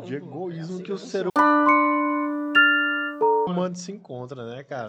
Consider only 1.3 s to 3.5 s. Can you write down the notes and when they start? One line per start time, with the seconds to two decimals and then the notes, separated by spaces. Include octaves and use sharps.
1.36 D4 B5
1.66 C6 C#7
2.55 F6 A6 F7
3.21 A4 A#5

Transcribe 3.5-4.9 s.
humano se encontra, né, cara?